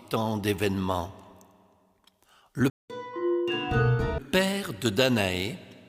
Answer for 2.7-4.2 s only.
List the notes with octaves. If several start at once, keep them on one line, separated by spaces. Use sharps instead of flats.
B4
F4 C6
D3 B3 G#6 E7 F7
B2 A#3 A4 F5 D#6 F#6
D2 D#3 A4 A#4 E5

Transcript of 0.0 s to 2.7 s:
tant d'événements? Le